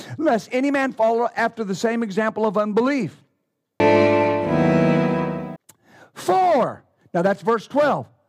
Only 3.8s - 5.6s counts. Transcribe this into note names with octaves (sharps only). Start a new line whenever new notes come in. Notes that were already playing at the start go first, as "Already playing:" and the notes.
Already playing: G#2 F3 A3 D4
D#2 D#3 F#3 B3 E4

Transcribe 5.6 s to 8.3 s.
For, now that's verse 12.